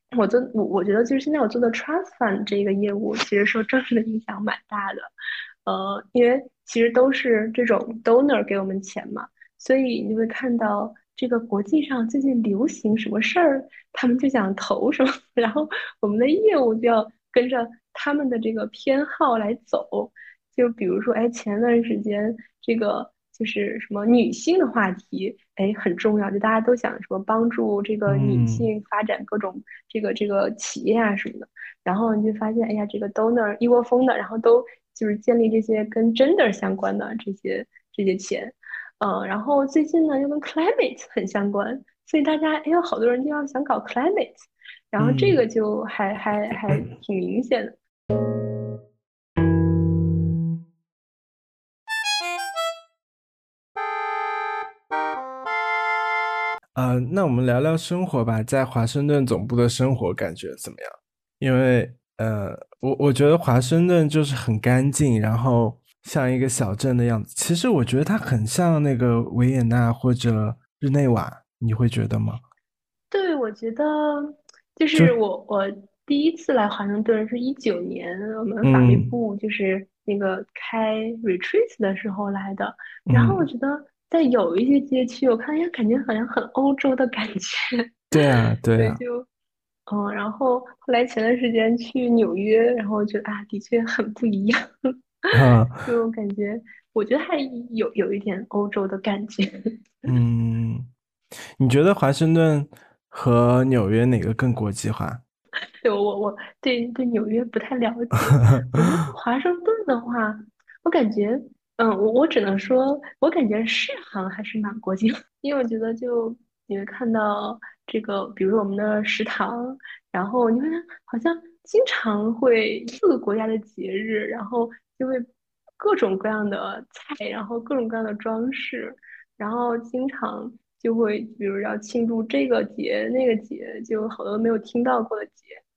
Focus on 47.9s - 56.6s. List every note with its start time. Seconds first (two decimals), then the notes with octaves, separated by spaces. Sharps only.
48.09 A#2 A3 G#4 C5 C#5 D#5
49.37 F#2 E3
51.89 A5
52.04 G#5
52.21 F4
52.38 G5
52.56 E5
53.76 G#4 A4 G5
54.91 D#4 G4 A#4 G5 C#6
55.16 C4
55.46 A4 F5 C6